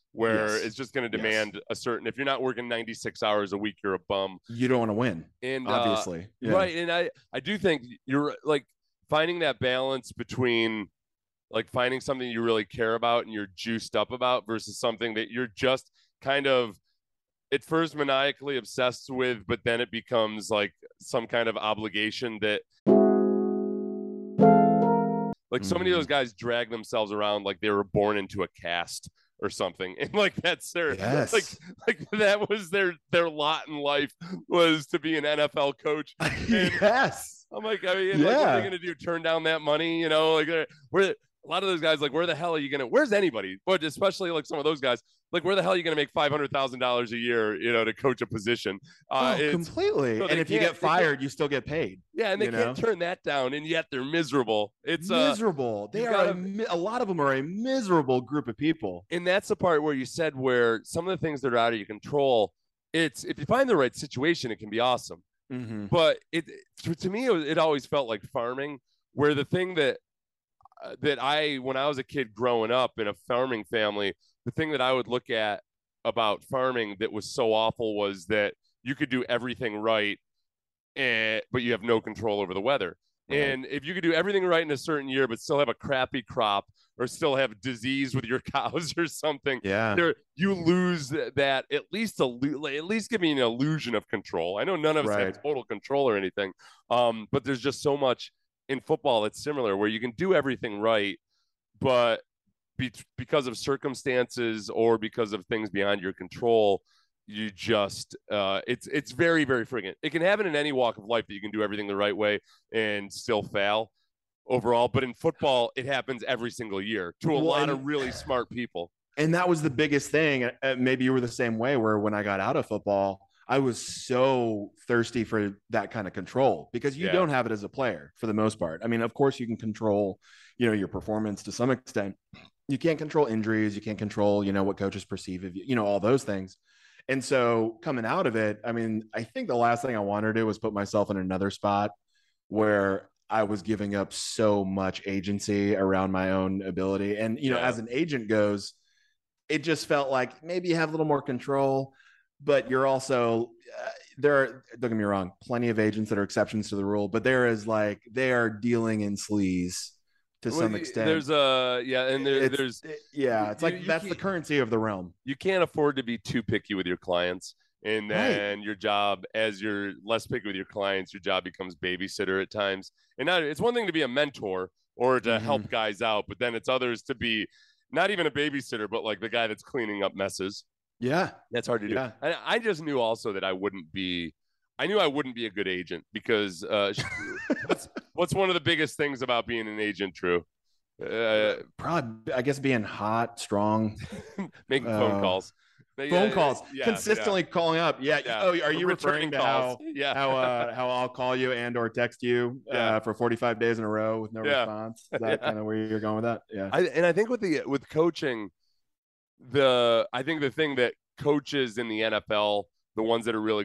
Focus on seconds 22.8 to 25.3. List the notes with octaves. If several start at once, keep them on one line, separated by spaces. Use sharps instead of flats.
G#3 C4 E4 F#4 G#4
E3 G#3 C4 A4 B4 F5
A#4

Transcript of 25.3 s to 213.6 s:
like so many of those mm-hmm. guys drag themselves around like they were born into a caste or something. And like that's their yes. like like that was their their lot in life was to be an NFL coach. And yes. I'm like, I mean, yeah. like, what are they gonna do? Turn down that money? You know, like where a lot of those guys, like, where the hell are you gonna? Where's anybody? But especially like some of those guys, like, where the hell are you gonna make five hundred thousand dollars a year? You know, to coach a position. Uh, oh, completely. So and if you get fired, you still get paid. Yeah, and they can't know? turn that down, and yet they're miserable. It's uh, miserable. Uh, they are gotta, a, a lot of them are a miserable group of people. And that's the part where you said where some of the things that are out of your control. It's if you find the right situation, it can be awesome. Mm-hmm. But it to me, it, it always felt like farming, where the thing that that I, when I was a kid growing up in a farming family, the thing that I would look at about farming that was so awful was that you could do everything right, and, but you have no control over the weather. Right. And if you could do everything right in a certain year, but still have a crappy crop or still have disease with your cows or something, yeah, there, you lose that at least a at least give me an illusion of control. I know none of us right. have total control or anything, um, but there's just so much in football it's similar where you can do everything right but be- because of circumstances or because of things beyond your control you just uh, it's it's very very friggin' it can happen in any walk of life that you can do everything the right way and still fail overall but in football it happens every single year to a well, lot of really smart people. And that was the biggest thing maybe you were the same way where when i got out of football I was so thirsty for that kind of control because you yeah. don't have it as a player for the most part. I mean, of course, you can control, you know, your performance to some extent. You can't control injuries. You can't control, you know, what coaches perceive of you, you know, all those things. And so coming out of it, I mean, I think the last thing I wanted to do was put myself in another spot where I was giving up so much agency around my own ability. And, you know, yeah. as an agent goes, it just felt like maybe you have a little more control but you're also uh, there are don't get me wrong plenty of agents that are exceptions to the rule but there is like they are dealing in sleaze to well, some extent there's a yeah and there, there's it, yeah it's like you, you that's the currency of the realm you can't afford to be too picky with your clients and then right. your job as you're less picky with your clients your job becomes babysitter at times and now it's one thing to be a mentor or to mm-hmm. help guys out but then it's others to be not even a babysitter but like the guy that's cleaning up messes yeah, that's hard to do. Yeah. And I just knew also that I wouldn't be. I knew I wouldn't be a good agent because uh, what's, what's one of the biggest things about being an agent, True? Uh, Probably, I guess, being hot, strong, making uh, phone calls. phone yeah, calls, yeah, consistently yeah. calling up. Yeah. Oh, are you referring to calls. how yeah. how uh, how I'll call you and or text you uh, for 45 days in a row with no response? Is that kind of where you're going with that? Yeah. I, and I think with the with coaching, the I think the thing that coaches in the NFL, the ones that are really